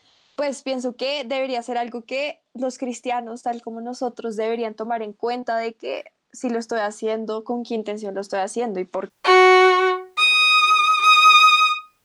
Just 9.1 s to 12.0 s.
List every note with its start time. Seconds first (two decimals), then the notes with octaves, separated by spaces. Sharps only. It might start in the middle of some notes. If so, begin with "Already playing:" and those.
9.25 F#4
10.18 D#6
11.01 D#6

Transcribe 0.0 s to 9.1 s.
pues pienso que debería ser algo que los cristianos, tal como nosotros, deberían tomar en cuenta de que si lo estoy haciendo, con qué intención lo estoy haciendo y por